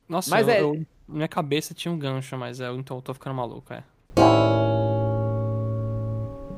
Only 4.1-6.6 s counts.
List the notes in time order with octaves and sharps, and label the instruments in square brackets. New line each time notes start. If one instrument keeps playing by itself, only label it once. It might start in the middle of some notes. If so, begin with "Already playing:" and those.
[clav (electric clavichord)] D#2 D5 G#5 [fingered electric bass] A2 [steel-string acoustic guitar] C#4 [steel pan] E4 C5